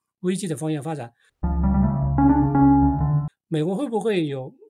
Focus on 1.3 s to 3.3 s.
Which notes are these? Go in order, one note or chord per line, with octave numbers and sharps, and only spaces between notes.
C#2 F3
C#3 G3
G3
C#3 A3
C#2
C#3 C#4
D4
C#3
C#4
C#2
D2
D3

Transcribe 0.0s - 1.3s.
危机的方向发展。